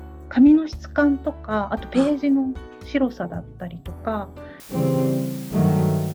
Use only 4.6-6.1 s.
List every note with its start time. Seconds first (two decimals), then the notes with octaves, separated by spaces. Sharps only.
4.71 C#3 E3 G3 C4
5.53 G2 D#3 F#3 A3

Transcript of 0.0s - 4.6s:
紙の質感とかあとページの白さだったりとか